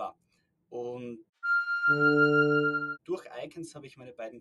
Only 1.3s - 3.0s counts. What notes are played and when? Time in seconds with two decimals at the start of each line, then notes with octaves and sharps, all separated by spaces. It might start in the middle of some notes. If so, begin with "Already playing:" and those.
1.43 F6
1.89 D3